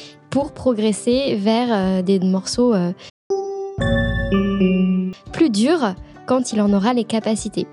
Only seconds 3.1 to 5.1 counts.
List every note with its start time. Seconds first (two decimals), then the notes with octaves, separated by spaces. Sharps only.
3.30 G4
3.78 G#1 F2 A#2 C#5 A6
4.32 G3 D6
4.60 F#3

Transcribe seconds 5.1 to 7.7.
plus durs quand il en aura les capacités.